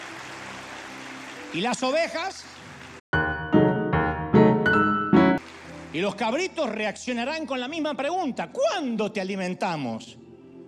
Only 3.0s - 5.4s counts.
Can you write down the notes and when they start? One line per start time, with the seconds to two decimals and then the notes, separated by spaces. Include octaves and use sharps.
3.13 D#2 F#6
3.53 C#3 F#3 A3 D#4
3.93 D#2
4.33 C#3 F#3 A3 D#4
4.66 F#6
4.73 G#2 E6
5.13 F#3 C#4 E4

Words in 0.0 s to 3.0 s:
Y las ovejas